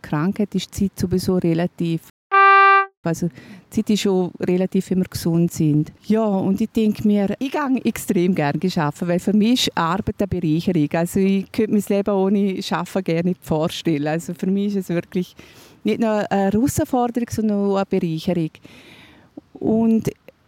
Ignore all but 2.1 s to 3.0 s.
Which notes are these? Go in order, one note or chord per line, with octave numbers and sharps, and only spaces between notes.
G4